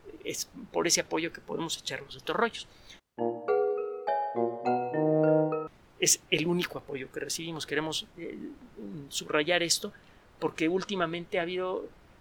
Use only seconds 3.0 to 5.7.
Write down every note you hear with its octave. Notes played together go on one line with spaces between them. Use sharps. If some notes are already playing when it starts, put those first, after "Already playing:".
A#2 D#4
G#4 B4 F#5
A#4
C#5 E5 G#5
A#2 F#4
B2 B4 F#5 A#5
D#3 E4
B4 D#5
A#4